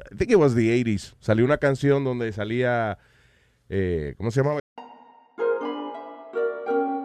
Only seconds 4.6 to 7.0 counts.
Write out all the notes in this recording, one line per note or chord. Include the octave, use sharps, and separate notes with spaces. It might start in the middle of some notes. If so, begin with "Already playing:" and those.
A#5
F4 G#4 A#4 C5
D4 G#5 B5
E5
F#4 A#4 D5
C#4 A4 A#4 G5